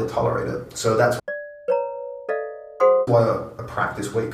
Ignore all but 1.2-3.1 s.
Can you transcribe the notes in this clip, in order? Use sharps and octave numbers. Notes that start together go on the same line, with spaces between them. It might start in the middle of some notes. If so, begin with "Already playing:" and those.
D5
B4 C#5 A#5
A4 D5 D#5 F5
F#4 G#4 C5 F#5 C6 D#6